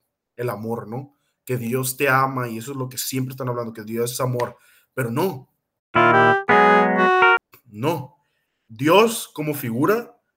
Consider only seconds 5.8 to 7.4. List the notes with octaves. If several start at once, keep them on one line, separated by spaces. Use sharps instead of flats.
A#2 D#3 E4 F4
G4
F#3 G#3 B3 G#4
F#4
A#4